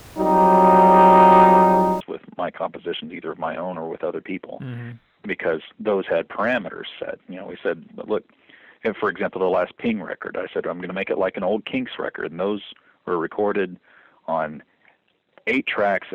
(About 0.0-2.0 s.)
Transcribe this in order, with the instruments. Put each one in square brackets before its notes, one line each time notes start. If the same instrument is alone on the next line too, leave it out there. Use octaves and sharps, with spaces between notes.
[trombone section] F2 F#3 G3 D#4